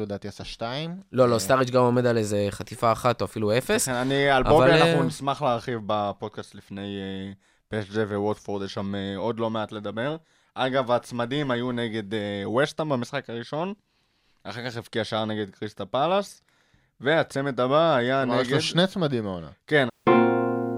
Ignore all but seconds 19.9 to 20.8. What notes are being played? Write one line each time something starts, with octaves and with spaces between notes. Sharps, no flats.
A#2 C4 F4 F#4